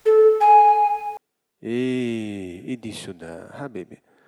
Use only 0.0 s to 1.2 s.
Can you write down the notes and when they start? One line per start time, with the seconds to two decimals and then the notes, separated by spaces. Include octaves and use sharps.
0.06 A4
0.41 G#5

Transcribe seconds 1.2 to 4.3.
И иди сюда, Хабиби.